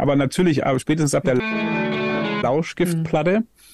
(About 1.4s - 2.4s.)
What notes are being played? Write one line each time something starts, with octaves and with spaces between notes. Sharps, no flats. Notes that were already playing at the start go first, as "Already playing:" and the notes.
Already playing: A3
E3 G#3
E3
D3 F#3
B2 D3 A3
D3
C#3 E3
G#3